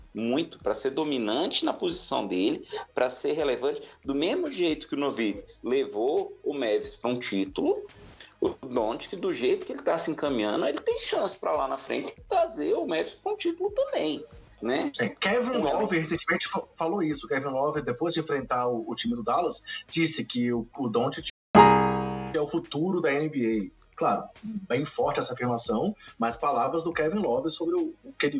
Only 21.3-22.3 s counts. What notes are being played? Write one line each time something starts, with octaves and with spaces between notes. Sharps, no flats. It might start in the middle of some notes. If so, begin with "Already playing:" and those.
C2 G#4 G#5 A#5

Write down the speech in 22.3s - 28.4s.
é o futuro da NBA. Claro, bem forte essa afirmação, mas palavras do Kevin Love sobre o, o que ele